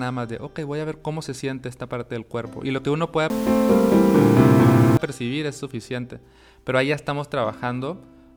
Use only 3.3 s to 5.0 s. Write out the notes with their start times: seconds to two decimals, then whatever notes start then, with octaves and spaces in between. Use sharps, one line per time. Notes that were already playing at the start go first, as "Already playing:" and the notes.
Already playing: A3 C4
3.47 A3 C4
3.69 G3 A#3
3.92 E3 G3
4.14 A#2 D3
4.37 A2 C3
4.60 G2 A#2